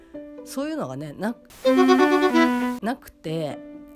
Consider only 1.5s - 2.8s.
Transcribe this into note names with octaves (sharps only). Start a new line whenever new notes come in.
C4 C5
F#4
F#4
D4 F#4
F#4
F#4
B3 E4